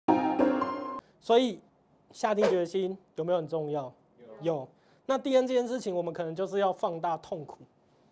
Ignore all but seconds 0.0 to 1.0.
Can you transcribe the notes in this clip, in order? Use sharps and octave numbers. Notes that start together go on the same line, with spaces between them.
C4 D#4 F4 G5 G#5 A#5
C4 D4 A#4 C5 C#5
C6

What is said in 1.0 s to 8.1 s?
所以。下定决心有没有很重要？有。那第二件事情，我们可能就是要放大痛苦。